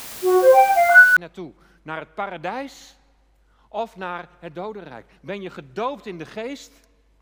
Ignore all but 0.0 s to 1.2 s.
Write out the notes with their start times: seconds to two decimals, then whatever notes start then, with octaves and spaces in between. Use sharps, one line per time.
0.23 F#4
0.41 C5
0.54 G5
0.75 F5
0.90 F#6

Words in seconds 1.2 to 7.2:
naartoe? Naar het paradijs of naar het dodenrijk? Ben je gedoopt in de geest?